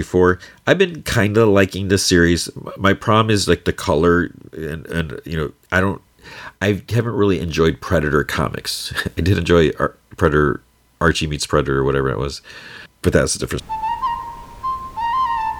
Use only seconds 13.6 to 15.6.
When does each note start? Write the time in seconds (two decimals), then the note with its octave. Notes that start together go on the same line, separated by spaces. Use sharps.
13.69 A5
13.81 A5
13.88 A#5
14.02 C6
14.07 A#5
14.63 C6
14.96 A5
15.01 A#5
15.13 C6
15.26 A#5
15.37 A5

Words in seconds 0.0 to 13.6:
four. I've been kind of liking this series. My problem is like the color and and you know I don't I haven't really enjoyed Predator comics. I did enjoy Ar- Predator, Archie meets Predator, or whatever it was, but that's a different